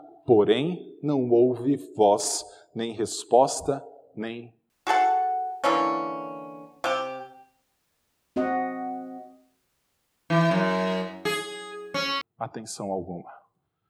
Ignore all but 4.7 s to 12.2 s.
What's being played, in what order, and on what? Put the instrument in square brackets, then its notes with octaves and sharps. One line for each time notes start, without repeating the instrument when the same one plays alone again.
[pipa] F#4 G#4 A4 F#5
D3 E3 A#3 C#4
C3 G4
[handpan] C4 F#4 D#5 F#5
[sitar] E3
F#2
G#4
C#4